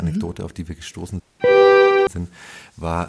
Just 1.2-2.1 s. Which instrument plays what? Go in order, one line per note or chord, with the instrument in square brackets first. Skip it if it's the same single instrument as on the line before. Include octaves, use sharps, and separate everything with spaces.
[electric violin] G4 G5 [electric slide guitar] B4